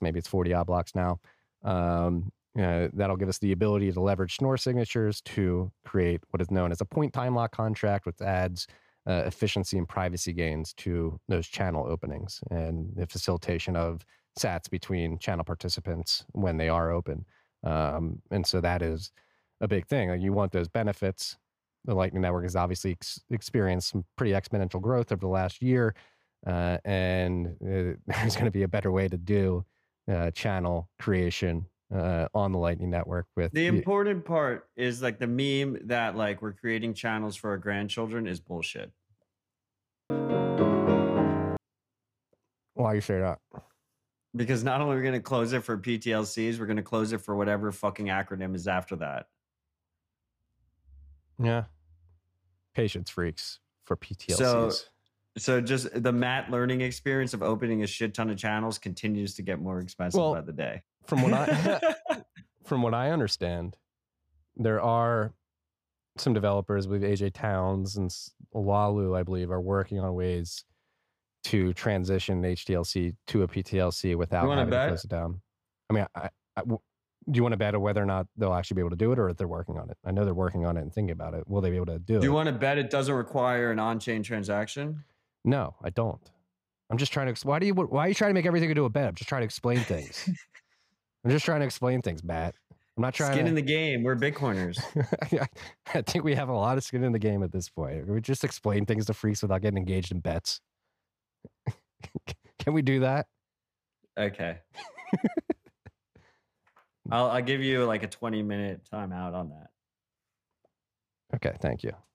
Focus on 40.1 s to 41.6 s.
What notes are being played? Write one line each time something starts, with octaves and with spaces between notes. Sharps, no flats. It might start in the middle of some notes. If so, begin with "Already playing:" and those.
Already playing: C#3 A#3 D#4
C#3 F#3 A#3
G#2 E3 G#3 C#4 E4
F#4
G#2 E3 G#3 C#4 A#4
F#2 D#3 G#3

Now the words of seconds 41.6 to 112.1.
Why you say that? Because not only are we going to close it for PTLCs, we're going to close it for whatever fucking acronym is after that. Yeah. Patience freaks for PTLCs. So, so just the Matt learning experience of opening a shit ton of channels continues to get more expensive Well, by the day. from what I from what I understand, there are some developers, believe AJ Towns and Walu, I believe, are working on ways to transition HTLC to a PTLC without having to close it down. I mean, I, I- do you want to bet on whether or not they'll actually be able to do it, or if they're working on it? I know they're working on it and thinking about it. Will they be able to do, Do it? Do you want to bet it doesn't require an on-chain transaction? No, I don't. I'm just trying to. Why do you? Why are you trying to make everything into a bet? I'm just trying to explain things. I'm just trying to explain things, Matt. I'm not trying to Skin to. in the game. We're Bitcoiners. I think we have a lot of skin in the game at this point. We just explain things to freaks without getting engaged in bets. Can we do that? Okay. I'll, I'll give you like a 20 minute timeout on that. Okay, thank you.